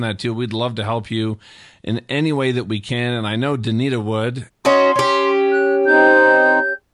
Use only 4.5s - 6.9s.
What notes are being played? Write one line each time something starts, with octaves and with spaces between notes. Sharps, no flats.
C#4 D#4 F#4 C6
C#4 G4
F#6
C4 D#4 G6